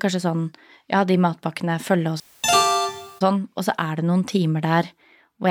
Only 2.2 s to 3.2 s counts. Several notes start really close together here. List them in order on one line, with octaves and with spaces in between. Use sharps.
A5 F5 G4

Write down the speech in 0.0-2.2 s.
kanskje sånn, ja, de matpakkene følger og